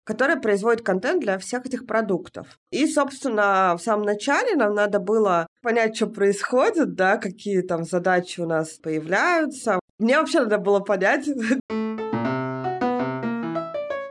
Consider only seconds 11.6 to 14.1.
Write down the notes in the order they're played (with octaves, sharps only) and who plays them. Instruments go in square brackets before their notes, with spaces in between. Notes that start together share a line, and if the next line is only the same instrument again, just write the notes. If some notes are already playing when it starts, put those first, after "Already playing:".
[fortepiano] A3
A4
A#2
C3
F#4
B3
C3
A#3
E3
E5
D5
C#5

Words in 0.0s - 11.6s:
которая производит контент для всех этих продуктов. И, собственно, в самом начале нам надо было понять, что происходит, да, какие там задачи у нас появляются. Мне вообще надо было понять,